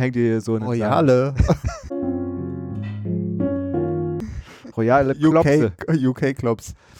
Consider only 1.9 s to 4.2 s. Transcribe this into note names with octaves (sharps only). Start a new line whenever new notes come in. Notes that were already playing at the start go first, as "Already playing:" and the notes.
Already playing: C#4 F4
F#2 C4
C#3 F#3
G#2
F3 G#3
F#2 C#4
D#3 A#3 C#4 F4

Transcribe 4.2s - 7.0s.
Royale Klopse. UK, UK Klops.